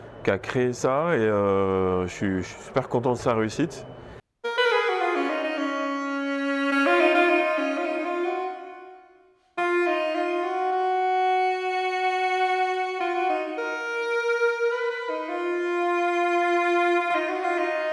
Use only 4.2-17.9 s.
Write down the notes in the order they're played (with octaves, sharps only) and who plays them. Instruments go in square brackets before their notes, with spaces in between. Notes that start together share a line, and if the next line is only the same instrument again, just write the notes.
[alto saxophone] A#4
B4
A#4
G#4
F#4
F4
C#4
D#4
D#4
C#4
C#4
F4
D#4
F4
D#4
C#4
F4
D#4
D#4
F4
F#4
F4
D#4
F4
F#4
F#4
F4
F#4
D#4
A#4
B4
B4
D#4
F4
F4
F4
D#4
F#4
F4
D#4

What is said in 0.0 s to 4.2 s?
qui a créé ça et euh, je, suis, super content de sa réussite.